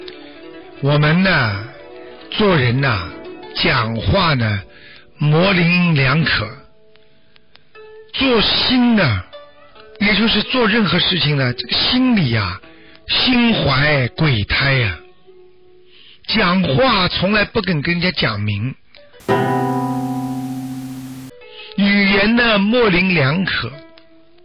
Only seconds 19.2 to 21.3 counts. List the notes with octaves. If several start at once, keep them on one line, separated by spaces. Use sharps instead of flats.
C3 E3 B3